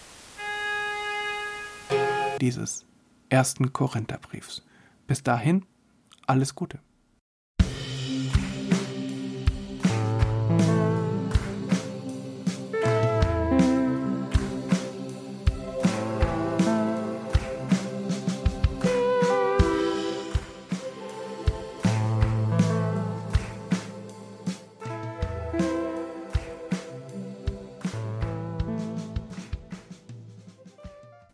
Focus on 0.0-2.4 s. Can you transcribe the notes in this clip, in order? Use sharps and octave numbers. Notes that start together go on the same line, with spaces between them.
G#4
F3 G#4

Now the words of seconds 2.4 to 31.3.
dieses ersten Korintherbriefs. Bis dahin, alles Gute.